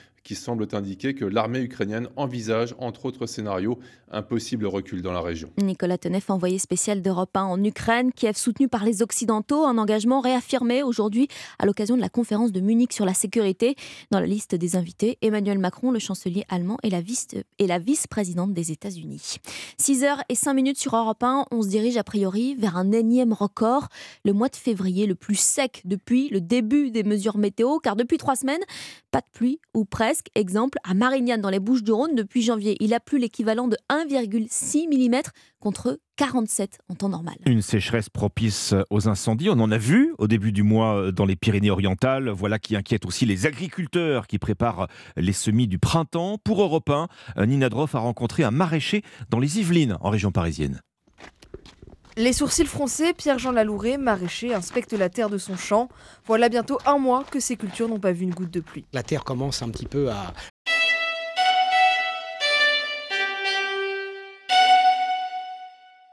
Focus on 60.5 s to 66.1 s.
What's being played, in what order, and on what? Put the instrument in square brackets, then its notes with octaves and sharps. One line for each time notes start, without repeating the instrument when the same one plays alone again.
[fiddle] E5
F#5
E5
D5
G4
G4
F#5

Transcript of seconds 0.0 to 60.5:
qui semblent indiquer que l'armée ukrainienne envisage, entre autres scénarios, un possible recul dans la région. Nicolas Tenev, envoyé spécial d'Europe 1 en Ukraine, Kiev soutenu par les Occidentaux, un engagement réaffirmé aujourd'hui à l'occasion de la conférence de Munich sur la sécurité. Dans la liste des invités, Emmanuel Macron, le chancelier allemand et la vice- et la vice-présidente des États-Unis. 6 h et 5 minutes sur Europe 1, on se dirige a priori vers un énième record, le mois de février le plus sec depuis le début des mesures météo, car depuis trois semaines, pas de pluie ou presque. Exemple, à Marignane dans les Bouches-du-Rhône, depuis janvier, il a plu l'équivalent de 1,6 mm contre 47 en temps normal. Une sécheresse propice aux incendies, on en a vu au début du mois dans les Pyrénées-Orientales. Voilà qui inquiète aussi les agriculteurs qui préparent les semis du printemps. Pour Europe 1, Nina Droff a rencontré un maraîcher dans les Yvelines, en région parisienne. Les sourcils froncés, Pierre-Jean Lalouret, maraîcher, inspecte la terre de son champ. Voilà bientôt un mois que ces cultures n'ont pas vu une goutte de pluie. La terre commence un petit peu à,